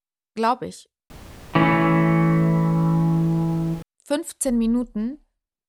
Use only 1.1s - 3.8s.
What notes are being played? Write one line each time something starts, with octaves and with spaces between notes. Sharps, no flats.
E3 A3 C#4